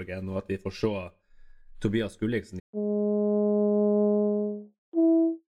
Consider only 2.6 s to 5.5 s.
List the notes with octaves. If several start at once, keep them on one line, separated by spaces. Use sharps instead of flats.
G#3
E4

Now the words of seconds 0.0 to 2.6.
again, og at vi får se Tobias Gulliksen